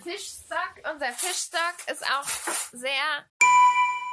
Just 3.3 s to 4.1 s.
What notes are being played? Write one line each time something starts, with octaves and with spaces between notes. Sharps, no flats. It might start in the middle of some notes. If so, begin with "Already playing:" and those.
B5 D7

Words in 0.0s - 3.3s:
Fischstock, unser Fischstock ist auch sehr